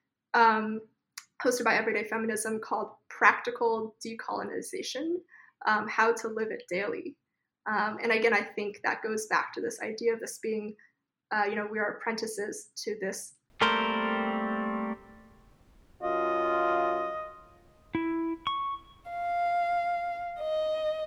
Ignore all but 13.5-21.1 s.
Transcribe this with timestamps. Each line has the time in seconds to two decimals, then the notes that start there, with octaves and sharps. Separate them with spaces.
13.61 G3 A3 A#3 C4 A#4 C5
16.03 F#2 F4 D#5
17.95 E4
18.47 C#6
19.11 F5
20.41 D#5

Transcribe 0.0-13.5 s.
um, hosted by Everyday Feminism called Practical Decolonization um, How to Live It Daily. Um, and again, I think that goes back to this idea of this being, uh, you know, we are apprentices to this